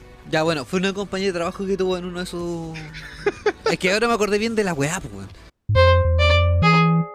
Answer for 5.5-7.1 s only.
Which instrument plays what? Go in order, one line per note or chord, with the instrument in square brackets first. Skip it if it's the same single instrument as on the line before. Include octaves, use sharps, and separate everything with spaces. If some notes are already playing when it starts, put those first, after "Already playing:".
[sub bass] G#2
[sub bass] F2 [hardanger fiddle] C5
[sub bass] E2
[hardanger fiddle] D5
[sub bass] F2
[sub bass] E3 [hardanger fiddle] G#4